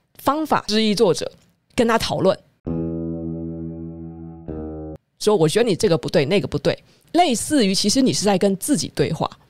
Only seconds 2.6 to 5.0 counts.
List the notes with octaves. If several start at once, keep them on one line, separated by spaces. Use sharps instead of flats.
E2
D#2